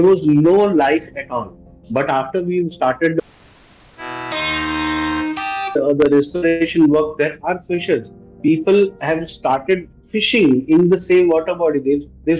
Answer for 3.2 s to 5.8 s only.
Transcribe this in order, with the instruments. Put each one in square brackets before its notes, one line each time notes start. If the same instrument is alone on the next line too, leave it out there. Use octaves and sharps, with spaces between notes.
[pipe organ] B2 E4
[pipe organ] D#2 C5 [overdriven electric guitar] D#4
[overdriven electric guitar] G4 [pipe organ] A5 D#6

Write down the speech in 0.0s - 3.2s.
was no life at all. But after we started